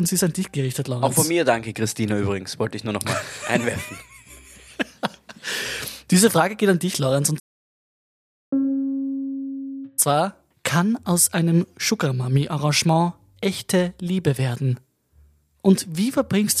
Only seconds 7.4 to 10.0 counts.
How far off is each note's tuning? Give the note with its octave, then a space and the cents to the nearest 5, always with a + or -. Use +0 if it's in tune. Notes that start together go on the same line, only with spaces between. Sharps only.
C#4 -35